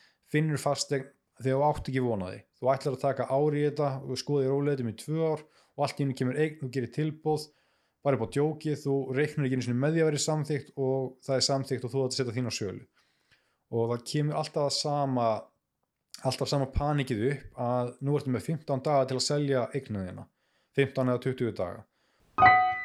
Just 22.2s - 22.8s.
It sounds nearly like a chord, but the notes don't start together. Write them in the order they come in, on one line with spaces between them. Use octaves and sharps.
D#6 F#5 B6